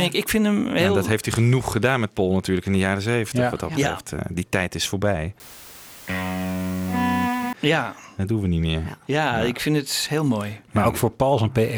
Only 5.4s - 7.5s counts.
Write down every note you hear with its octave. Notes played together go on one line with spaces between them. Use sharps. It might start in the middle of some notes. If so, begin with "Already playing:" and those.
F#2
B3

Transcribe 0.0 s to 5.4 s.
vind ik, ik vind hem Ja, heel... dat heeft hij genoeg gedaan met Paul natuurlijk in de jaren zeventig. Ja. Wat dat Ja. betreft, eh, die tijd is voorbij.